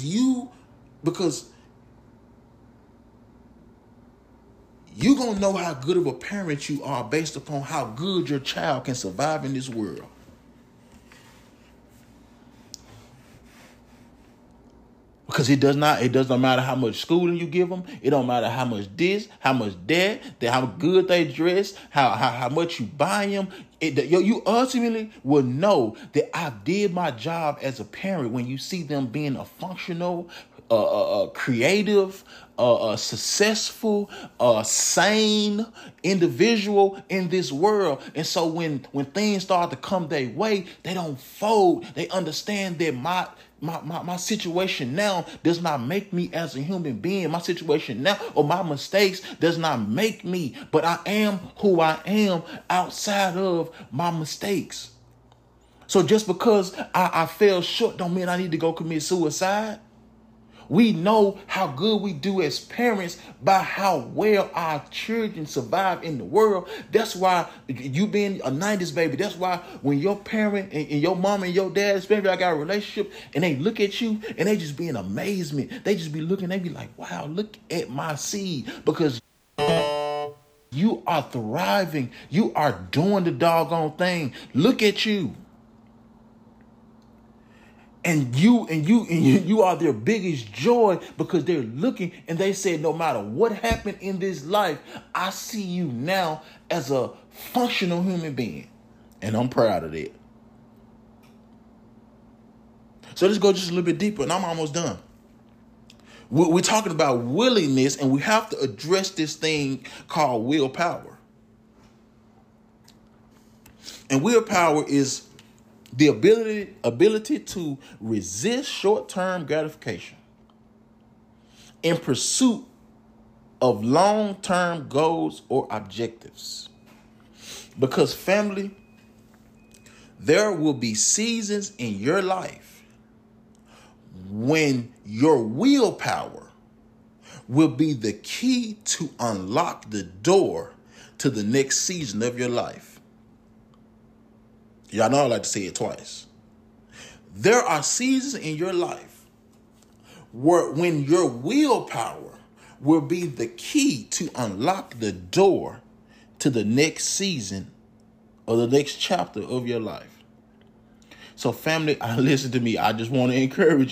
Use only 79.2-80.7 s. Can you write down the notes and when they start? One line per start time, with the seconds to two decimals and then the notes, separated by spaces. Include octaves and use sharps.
79.59 D3
79.68 E3
79.77 D3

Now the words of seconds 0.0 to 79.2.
you, because you're gonna know how good of a parent you are based upon how good your child can survive in this world. Because it does not, it does not matter how much schooling you give them. It don't matter how much this, how much that, how good they dress, how how, how much you buy them. It, you, ultimately will know that I did my job as a parent when you see them being a functional, uh, uh, uh creative, uh, uh, successful, uh, sane individual in this world. And so when when things start to come their way, they don't fold. They understand that my my, my, my situation now does not make me as a human being. My situation now or my mistakes does not make me, but I am who I am outside of my mistakes. So just because I, I fell short don't mean I need to go commit suicide. We know how good we do as parents by how well our children survive in the world. That's why you being a 90s baby, that's why when your parent and, and your mom and your dad, especially I got a relationship, and they look at you and they just be in amazement. They just be looking, they be like, wow, look at my seed. Because